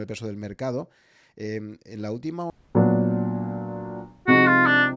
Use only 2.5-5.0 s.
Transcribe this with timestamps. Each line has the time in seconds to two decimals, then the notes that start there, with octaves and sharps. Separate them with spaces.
2.75 A#2 F#3 B3 D4
4.27 C3 F3 G#3 C4 D#4 F#4
4.46 F4
4.67 D4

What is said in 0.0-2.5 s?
el peso del mercado. Em, en, la última,